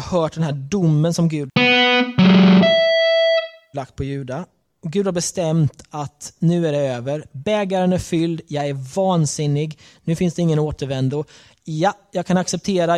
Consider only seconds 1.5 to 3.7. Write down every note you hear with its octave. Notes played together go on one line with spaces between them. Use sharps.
B3
F#3 G#3
E5